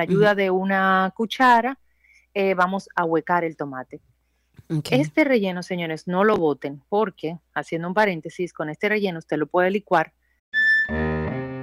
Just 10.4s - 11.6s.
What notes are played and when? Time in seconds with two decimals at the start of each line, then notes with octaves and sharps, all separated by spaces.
10.54 A6
10.90 D#2
11.32 C3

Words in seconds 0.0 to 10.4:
ayuda de una cuchara eh, vamos a huecar el tomate. Este relleno, señores, no lo boten porque, haciendo un paréntesis, con este relleno usted lo puede licuar,